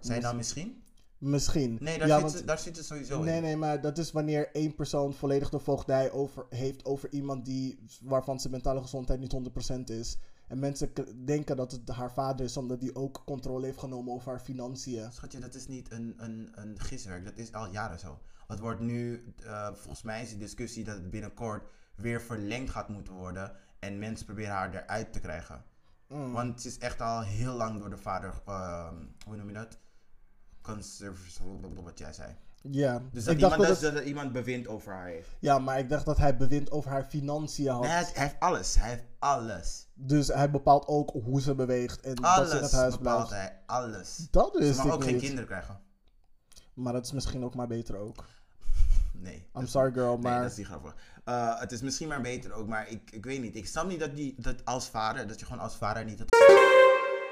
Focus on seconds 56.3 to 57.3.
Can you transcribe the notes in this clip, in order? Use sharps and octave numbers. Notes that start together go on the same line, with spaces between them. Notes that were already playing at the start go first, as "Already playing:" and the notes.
A#4
C#5
G4
C5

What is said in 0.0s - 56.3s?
Zijn nou misschien? Misschien. Nee, daar, Ja, zit, want- ze, daar zit het sowieso Nee, in. nee, maar dat is wanneer één persoon volledig de voogdij over, heeft over iemand die, waarvan zijn mentale gezondheid niet 100% is. En mensen denken dat het haar vader is, omdat die ook controle heeft genomen over haar financiën. Schatje, dat is niet een, een, een giswerk. Dat is al jaren zo. Het wordt nu, eh, volgens mij is de discussie dat het binnenkort weer verlengd gaat moeten worden. En mensen proberen haar eruit te krijgen. Mm. Want het is echt al heel lang door de vader, ehm, hoe noem je dat? Conservative, wat jij zei. Ja, Dus dat, ik dacht iemand, dat dat, het- dat iemand bewind over haar heeft. ja, maar ik dacht dat hij bewind over haar financiën had. Nee, hij, hij heeft alles. Hij heeft alles. Dus hij bepaalt ook hoe ze beweegt en dat ze in Alles het huis bepaalt blijft. hij. Alles. Dat Ze is mag ik ook geen kinderen krijgen. Maar dat is misschien ook maar beter ook. Nee. I'm sorry girl, Nee, maar... dat is niet grappig. Eh, het is misschien maar beter ook, maar ik, ik weet niet. Ik snap niet dat, die, dat als vader, dat je gewoon als vader niet het